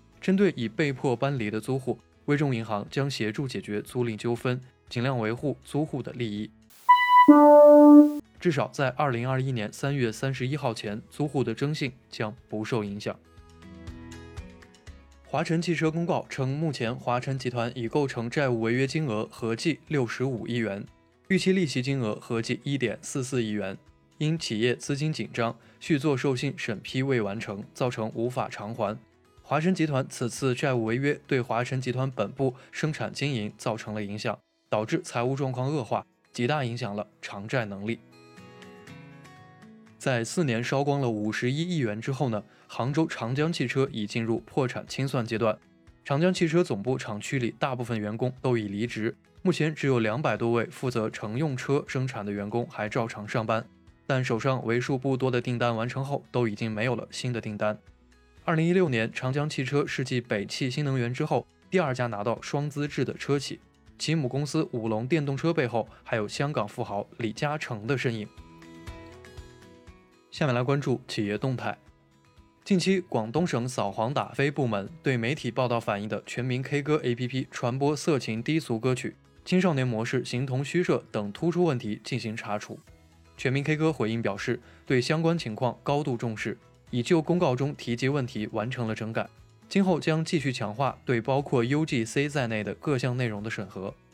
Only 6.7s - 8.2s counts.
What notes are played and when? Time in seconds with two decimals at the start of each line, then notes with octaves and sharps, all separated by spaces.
6.89 B5
7.28 D4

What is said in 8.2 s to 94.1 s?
至少在二零二一年三月三十一号前，租户的征信将不受影响。华晨汽车公告称，目前华晨集团已构成债务违约金额合计六十五亿元，预期利息金额合计一点四四亿元。因企业资金紧张，续作授信审批未完成，造成无法偿还。华晨集团此次债务违约，对华晨集团本部生产经营造成了影响，导致财务状况恶化，极大影响了偿债能力。在四年烧光了五十一亿元之后呢？杭州长江汽车已进入破产清算阶段，长江汽车总部厂区里大部分员工都已离职，目前只有两百多位负责乘用车生产的员工还照常上班，但手上为数不多的订单完成后，都已经没有了新的订单。二零一六年，长江汽车是继北汽新能源之后第二家拿到双资质的车企，其母公司五龙电动车背后还有香港富豪李嘉诚的身影。下面来关注企业动态。近期，广东省扫黄打非部门对媒体报道反映的全民 K 歌 APP 传播色情低俗歌曲、青少年模式形同虚设等突出问题进行查处。全民 K 歌回应表示，对相关情况高度重视。已就公告中提及问题完成了整改，今后将继续强化对包括 UGC 在内的各项内容的审核，